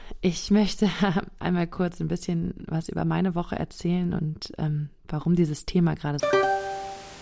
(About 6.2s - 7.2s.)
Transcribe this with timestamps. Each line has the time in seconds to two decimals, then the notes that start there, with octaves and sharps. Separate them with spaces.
6.23 D5
6.33 G4
6.43 G5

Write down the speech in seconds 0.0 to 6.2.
ich möchte einmal kurz ein bisschen was über meine Woche erzählen und ähm, warum dieses Thema gerade